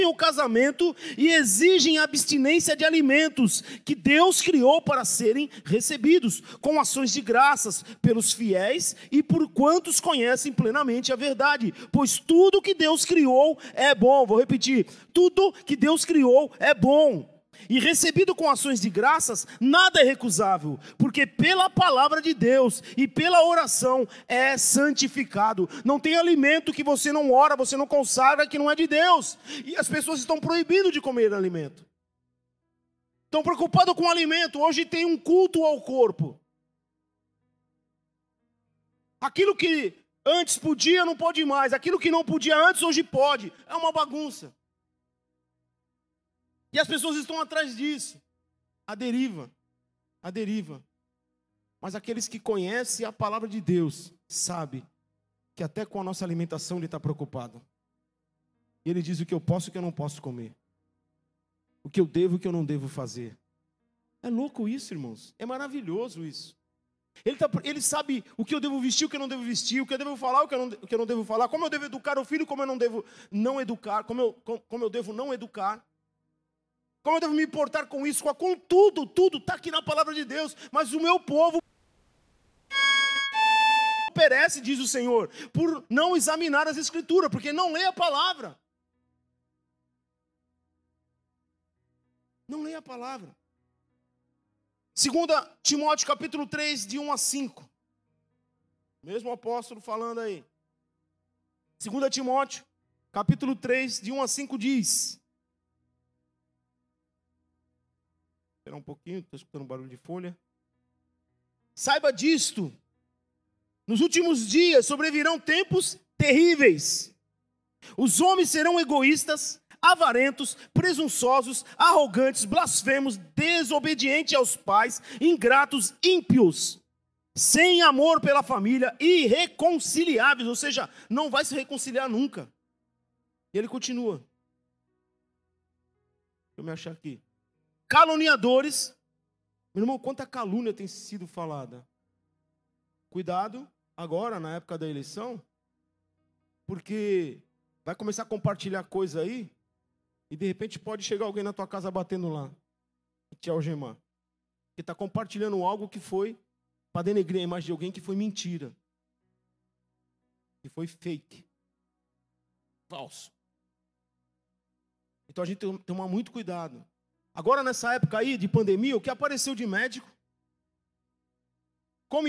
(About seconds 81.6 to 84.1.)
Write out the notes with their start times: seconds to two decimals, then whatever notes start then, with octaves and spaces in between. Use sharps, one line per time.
82.74 C#6 G#6
83.34 A5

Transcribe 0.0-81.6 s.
o casamento e exigem abstinência de alimentos que Deus criou para serem recebidos, com ações de graças pelos fiéis e por quantos conhecem plenamente a verdade. Pois tudo que Deus criou é bom. Vou repetir: tudo que Deus criou é bom e recebido com ações de graças, nada é recusável, porque pela palavra de Deus e pela oração é santificado. Não tem alimento que você não ora, você não consagra, que não é de Deus. E as pessoas estão proibindo de comer alimento. Estão preocupados com o alimento. Hoje tem um culto ao corpo. Aquilo que antes podia, não pode mais. Aquilo que não podia antes, hoje pode. É uma bagunça. E as pessoas estão atrás disso. A deriva. A deriva. Mas aqueles que conhecem a palavra de Deus, sabe que até com a nossa alimentação ele está preocupado. E ele diz o que eu posso e o que eu não posso comer. O que eu devo e o que eu não devo fazer. É louco isso, irmãos. É maravilhoso isso. Ele, tá, ele sabe o que eu devo vestir, o que eu não devo vestir, o que eu devo falar, o que eu não, o que eu não devo falar, como eu devo educar o filho, como eu não devo não educar, como eu, como eu devo não educar. Como eu devo me importar com isso? Com tudo, tudo está aqui na palavra de Deus. Mas o meu povo